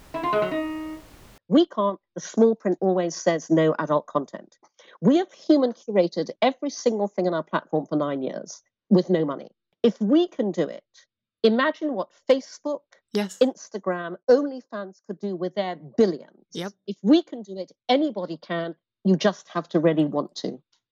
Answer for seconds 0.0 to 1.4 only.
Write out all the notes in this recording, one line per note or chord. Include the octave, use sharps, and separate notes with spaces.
E4
F4
G#3
F#3
D#4